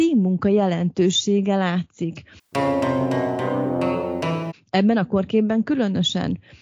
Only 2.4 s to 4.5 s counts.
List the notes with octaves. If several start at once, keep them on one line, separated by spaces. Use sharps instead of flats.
F2 C#3
C3
F#2
B2
G2 C3
F2
F#3
F2
E3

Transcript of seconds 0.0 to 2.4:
munka jelentősége látszik.